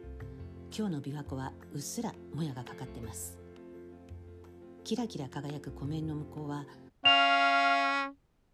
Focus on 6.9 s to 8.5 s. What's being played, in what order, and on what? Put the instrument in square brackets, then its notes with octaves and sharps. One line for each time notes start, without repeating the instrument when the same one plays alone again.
[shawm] C#4 [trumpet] F5 [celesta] F7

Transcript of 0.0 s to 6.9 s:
今日の琵琶湖はうっすらもやがかかってます。キラキラ輝く湖面の向こうは